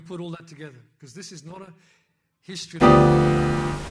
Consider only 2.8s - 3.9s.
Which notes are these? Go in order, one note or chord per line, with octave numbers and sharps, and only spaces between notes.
D2 F3 B3 G4 D5 D#6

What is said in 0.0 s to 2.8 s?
put all that together because this is not a history